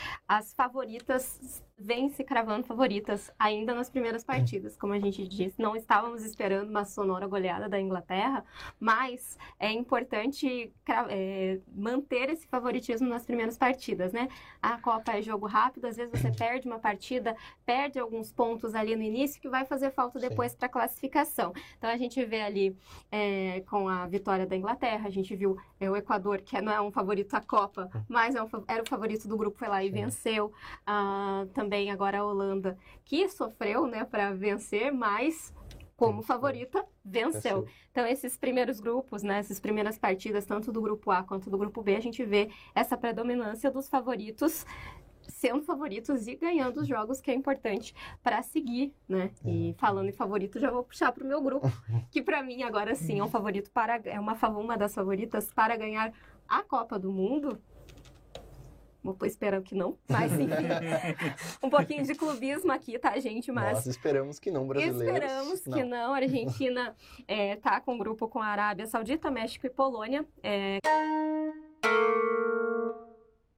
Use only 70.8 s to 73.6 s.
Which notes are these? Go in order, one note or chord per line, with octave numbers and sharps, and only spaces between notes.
D#4 A#5
A3 A#3